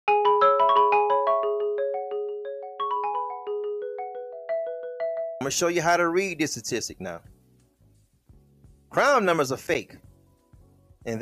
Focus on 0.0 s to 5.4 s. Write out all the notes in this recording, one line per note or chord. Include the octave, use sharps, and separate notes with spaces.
G#4 G#5
G#4 B5
C#5 E6
E5 B5
C#6
G#4 B5
G#4 G#5
C#5 B5
E5 C#6
G#4
G#4
C#5
F#5
G#4
G#4
C#5
F#5
G#4 C#6
B5
G#4
G#5
B4 B5
F#5
G#4
G#4
B4
F#5
B4
E5
E5
B4
B4
E5
E5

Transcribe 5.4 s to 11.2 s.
gonna show you how to read this statistic now. Crime numbers are fake, and